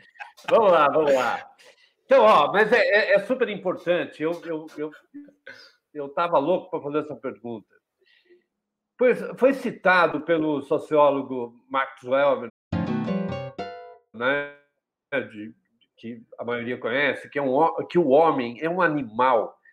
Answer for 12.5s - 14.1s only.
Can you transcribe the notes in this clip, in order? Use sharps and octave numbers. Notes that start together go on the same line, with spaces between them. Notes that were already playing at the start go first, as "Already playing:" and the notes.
A2 D3 F3 C#4 D#4 F5
B2 D#3 A3 B3 F#4
F3 G3 B4 C#5
C3 C#5
A4 B4 F5